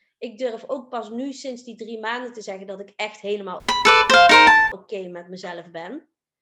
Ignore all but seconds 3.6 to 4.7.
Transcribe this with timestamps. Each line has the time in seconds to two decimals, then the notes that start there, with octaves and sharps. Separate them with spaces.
3.68 B5
3.85 A4 B4 D5
4.10 C5 F5
4.29 D#4 A#4 C5
4.47 A5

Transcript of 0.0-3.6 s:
ik durf ook pas nu sinds die drie maanden te zeggen dat ik echt helemaal